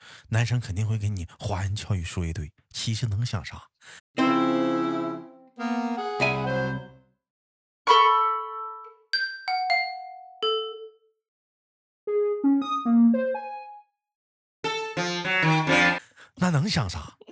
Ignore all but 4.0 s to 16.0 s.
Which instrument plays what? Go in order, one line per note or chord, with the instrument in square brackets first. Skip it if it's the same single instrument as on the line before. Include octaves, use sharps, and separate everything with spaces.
[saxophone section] C#3 F3 E4 [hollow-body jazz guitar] C4 C5
[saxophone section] A#3 B3
G#4 F#5
[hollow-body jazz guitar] C2 E5 G#5
[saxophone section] F#3 C5
[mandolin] A4 B5 C#6
[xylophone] G6
F#5
F5
A4
[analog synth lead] G#4
C#4
D#6
A#3
C5
G#5
[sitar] A4
F3
F#3
D#3
F2 F3 D4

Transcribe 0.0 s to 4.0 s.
男生肯定会给你花言巧语说一堆。其实能想啥？